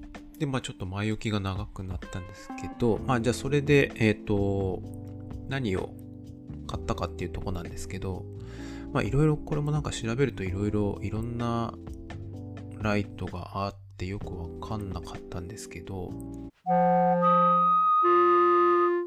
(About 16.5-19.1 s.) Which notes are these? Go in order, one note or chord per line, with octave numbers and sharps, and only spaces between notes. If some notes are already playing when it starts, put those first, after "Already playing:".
F3 F#5
D#6
F4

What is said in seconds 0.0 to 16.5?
で、まあちょっと前置きが長くなったんですけど、まあじゃあそれで、えっ、ー、と、何を買ったかっていうとこなんですけど、まあいろいろこれもなんか調べるといろいろいろんなライトがあっててよくわかんなかったんですけど、